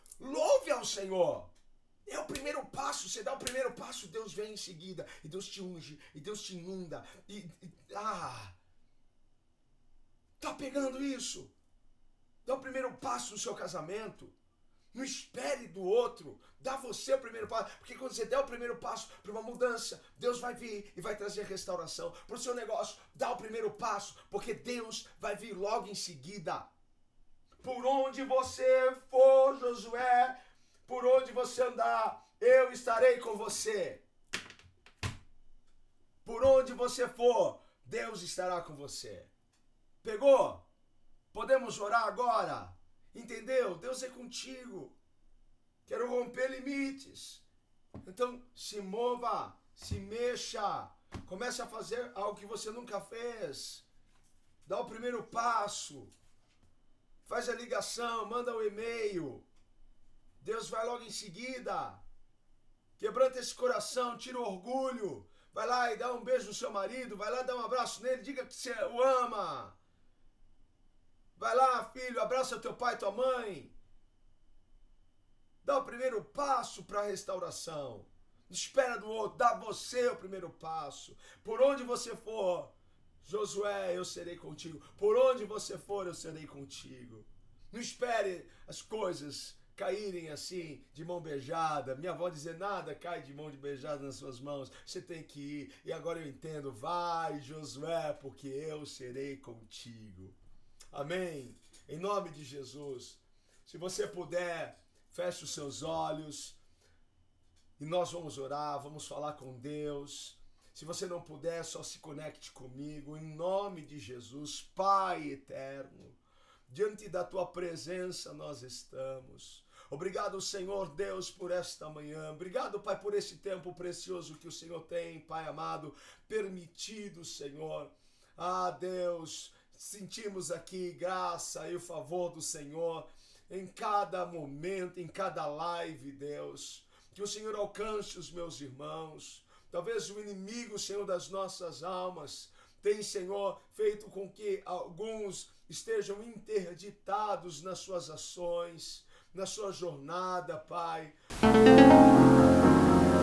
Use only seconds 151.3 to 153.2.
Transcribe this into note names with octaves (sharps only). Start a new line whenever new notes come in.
C2 A3
A3
C3 F3 C4
C#4
C2 D#4
C3 F3
F2
D#3 F#3 C4
F2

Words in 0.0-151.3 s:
louve ao Senhor. É o primeiro passo. Você dá o primeiro passo, Deus vem em seguida. E Deus te unge. E Deus te inunda. E, e ah! Tá pegando isso? Dá o primeiro passo no seu casamento. Não espere do outro. Dá você o primeiro passo. Porque quando você der o primeiro passo para uma mudança, Deus vai vir e vai trazer restauração. Para o seu negócio, dá o primeiro passo. Porque Deus vai vir logo em seguida. Por onde você for, Josué, por onde você andar, eu estarei com você. Por onde você for, Deus estará com você. Pegou? Podemos orar agora? Entendeu? Deus é contigo. Quero romper limites. Então, se mova, se mexa. Comece a fazer algo que você nunca fez. Dá o primeiro passo. Faz a ligação, manda o um e-mail. Deus vai logo em seguida. Quebranta esse coração, tira o orgulho. Vai lá e dá um beijo no seu marido, vai lá dar um abraço nele, diga que você o ama. Vai lá, filho, abraça teu pai e tua mãe. Dá o primeiro passo para a restauração. Espera do outro, dá você o primeiro passo. Por onde você for, Josué, eu serei contigo. Por onde você for, eu serei contigo. Não espere as coisas caírem assim, de mão beijada. Minha avó dizia: nada cai de mão de beijada nas suas mãos. Você tem que ir. E agora eu entendo. Vai, Josué, porque eu serei contigo. Amém. Em nome de Jesus. Se você puder, feche os seus olhos e nós vamos orar, vamos falar com Deus. Se você não puder, só se conecte comigo. Em nome de Jesus, Pai eterno. Diante da tua presença nós estamos. Obrigado, Senhor Deus, por esta manhã. Obrigado, Pai, por esse tempo precioso que o Senhor tem, Pai amado, permitido, Senhor. Ah, Deus, sentimos aqui graça e o favor do Senhor em cada momento, em cada live, Deus. Que o Senhor alcance os meus irmãos. Talvez o inimigo, Senhor, das nossas almas, tem, Senhor, feito com que alguns estejam interditados nas suas ações, na sua jornada, Pai.